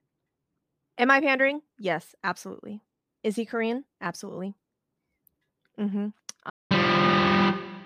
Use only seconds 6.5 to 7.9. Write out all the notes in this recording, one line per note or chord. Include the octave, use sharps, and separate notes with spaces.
F3 G3